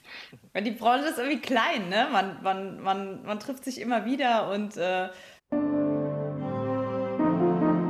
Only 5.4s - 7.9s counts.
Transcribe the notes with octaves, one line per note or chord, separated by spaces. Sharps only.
G2 D3 A3 C4 D4
A2 G3 C4
D3 F3 A3 C4 D#4
F4
D#4